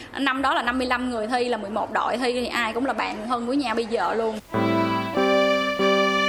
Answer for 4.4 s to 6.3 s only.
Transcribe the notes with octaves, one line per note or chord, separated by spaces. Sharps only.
A2 G3 C4 E4
G3 C4 G4 D5
G3 C4 G4 D5